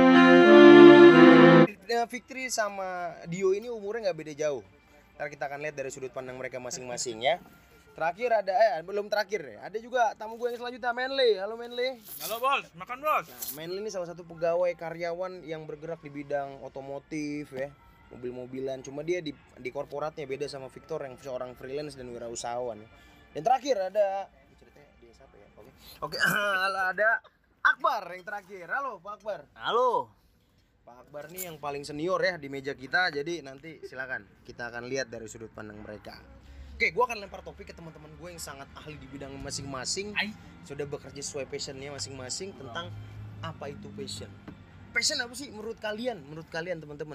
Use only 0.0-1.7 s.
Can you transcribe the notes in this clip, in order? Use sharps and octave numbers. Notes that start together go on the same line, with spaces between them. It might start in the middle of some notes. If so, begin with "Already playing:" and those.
Already playing: F3 C4
F4
D3 A3 D4
E3 A3 C4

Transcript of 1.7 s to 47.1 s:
nah, Fitri sama Dio ini umurnya nggak beda jauh. Ntar kita akan lihat dari sudut pandang mereka masing-masing ya. Terakhir ada eh belum terakhir ya. Ada juga tamu gue yang selanjutnya Menli. Halo Menli. Halo bos, makan bos. Nah, Menli ini salah satu pegawai karyawan yang bergerak di bidang otomotif ya, mobil-mobilan. Cuma dia di di korporatnya beda sama Victor yang seorang freelance dan wirausahawan. Dan terakhir ada ceritanya dia siapa ya? Oke. Oke, ada Akbar yang terakhir. Halo Pak Akbar. Halo. Pak Akbar nih yang paling senior ya di meja kita. Jadi nanti silakan kita akan lihat dari sudut pandang mereka. Oke, gua akan lempar topik ke teman-teman gue yang sangat ahli di bidang masing-masing sudah bekerja sesuai passionnya masing-masing tentang apa itu passion. Passion apa sih menurut kalian? Menurut kalian teman-teman?